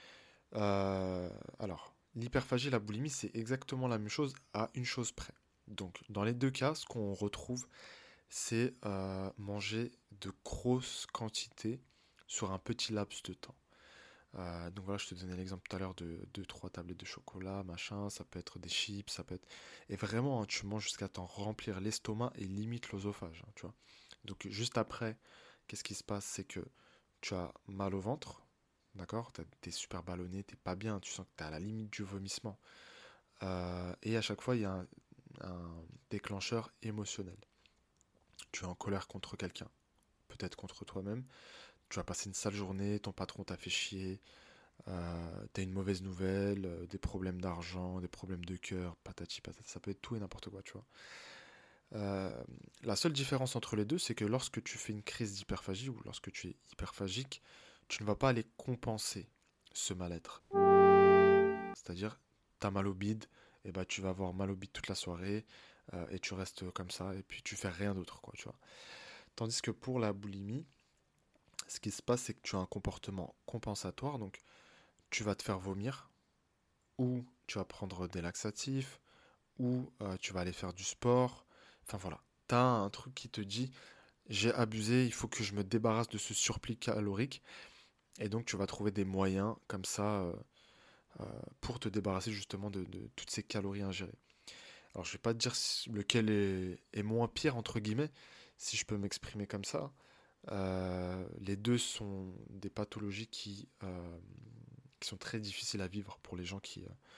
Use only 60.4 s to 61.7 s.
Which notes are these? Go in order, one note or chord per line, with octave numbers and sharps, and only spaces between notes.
F#2 A3 G4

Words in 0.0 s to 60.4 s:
Euh, alors, l'hyperphagie, la boulimie, c'est exactement la même chose à une chose près. Donc dans les deux cas, ce qu'on retrouve, c'est manger de grosses quantités sur un petit laps de temps. Euh, donc voilà, je te donnais l'exemple tout à l'heure de 2-3 tablettes de chocolat, machin, ça peut être des chips, ça peut être... Et vraiment, hein, tu manges jusqu'à t'en remplir l'estomac et limite l'osophage, hein, tu vois. Donc juste après, qu'est-ce qui se passe? C'est que tu as mal au ventre, d'accord? T'es super ballonné, t'es pas bien, tu sens que t'es à la limite du vomissement. Euh, et à chaque fois, il y a un, un déclencheur émotionnel. Tu es en colère contre quelqu'un, peut-être contre toi-même tu vas passer une sale journée, ton patron t'a fait chier, euh, t'as une mauvaise nouvelle, euh, des problèmes d'argent, des problèmes de cœur, patati patata, ça peut être tout et n'importe quoi, tu vois. Euh, la seule différence entre les deux, c'est que lorsque tu fais une crise d'hyperphagie ou lorsque tu es hyperphagique, tu ne vas pas aller compenser ce mal-être.